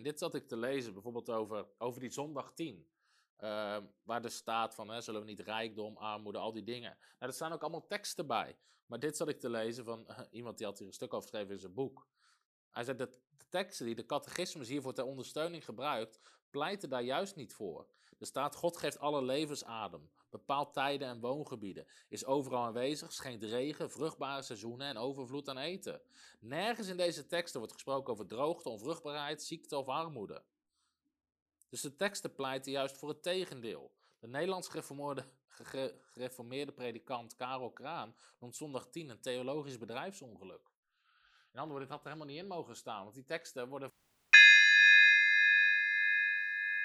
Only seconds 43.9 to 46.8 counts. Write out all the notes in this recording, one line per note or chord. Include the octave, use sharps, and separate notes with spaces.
G#6 A6 C7 D#7